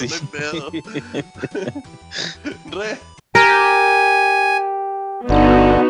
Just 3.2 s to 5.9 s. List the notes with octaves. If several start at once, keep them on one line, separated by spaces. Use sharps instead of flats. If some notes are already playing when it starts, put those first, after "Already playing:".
G4 A#4 G#5
G1 D3 B3 D#4 F#4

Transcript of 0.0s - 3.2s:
Sí. Pedo. Re,